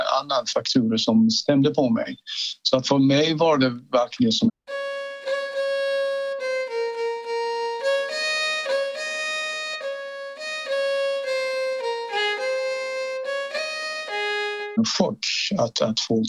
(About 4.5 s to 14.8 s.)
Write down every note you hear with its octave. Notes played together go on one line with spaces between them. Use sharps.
C#5
C#5
C#5
C5
A#4
A#4
A#4
C#5
D#5
C#5
D#5
C#5
D#5
C#5
C5
A#4
G#4
C5
C#5
D#5
G#4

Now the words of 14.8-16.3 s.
en chock att, att få